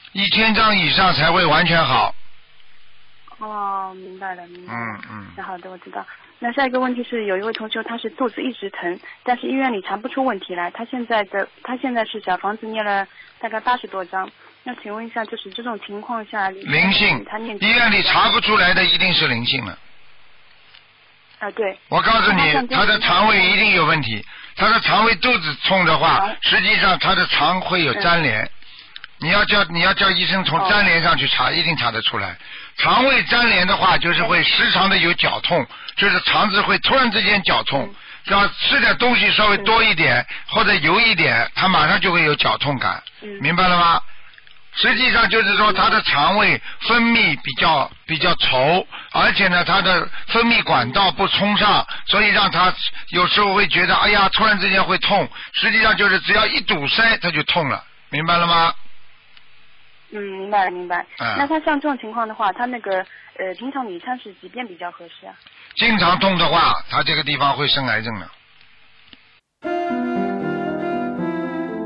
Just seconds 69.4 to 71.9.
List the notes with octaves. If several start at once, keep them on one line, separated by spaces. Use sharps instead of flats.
D#4 F4
B3
F4
G3
D#3 F4
D#4
F4
B3
F3 E4
C4
A3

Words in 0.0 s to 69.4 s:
一千张以上才会完全好。哦，明白了，明白了。嗯嗯。那好的，我知道。那下一个问题是，有一位同学他是肚子一直疼，但是医院里查不出问题来。他现在的他现在是小房子念了大概八十多张。那请问一下，就是这种情况下，灵性他念，医院里查不出来的一定是灵性了。啊，对。我告诉你他的肠胃一定有问题。他的肠胃肚子痛的话，实际上他的肠会有粘连。你要叫你要叫医生从粘连上去查，一定查得出来。肠胃粘连的话，就是会时常的有绞痛，就是肠子会突然之间绞痛。只要吃点东西稍微多一点或者油一点，它马上就会有绞痛感。明白了吗？实际上就是说，他的肠胃分泌比较比较稠，而且呢，他的分泌管道不通畅，所以让他有时候会觉得，哎呀，突然之间会痛。实际上就是只要一堵塞，他就痛了，明白了吗？嗯，明白了，明白。嗯那他像这种情况的话，他那个呃，平常你餐是几遍比较合适啊？经常痛的话，他这个地方会生癌症的，